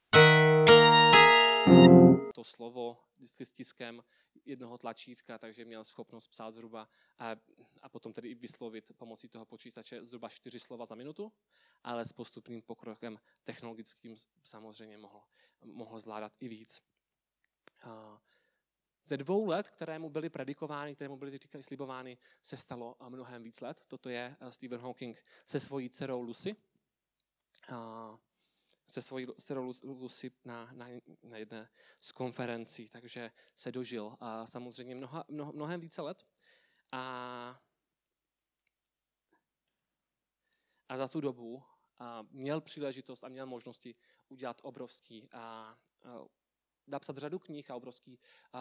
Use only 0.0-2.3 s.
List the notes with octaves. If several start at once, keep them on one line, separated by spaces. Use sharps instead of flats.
D#3 E5 F#5
A#3 A#5
G#4 E5
F#2 C3 F3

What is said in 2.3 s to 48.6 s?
to slovo vždycky s tiskem jednoho tlačítka, takže měl schopnost psát zhruba a, a potom tedy i vyslovit pomocí toho počítače zhruba čtyři slova za minutu, ale s postupným pokrokem technologickým samozřejmě mohl, mohl zvládat i víc. A, ze dvou let, které mu byly predikovány, které mu byly říkali, slibovány, se stalo mnohem víc let. Toto je eh, Stephen Hawking se svojí dcerou Lucy. Se svojí dcerou Lucy na, na, na jedné z konferencí, takže se dožil a samozřejmě mnoha, mnoho, mnohem více let. A, a za tu dobu a měl příležitost a měl možnosti udělat obrovský a, a napsat řadu knih a obrovský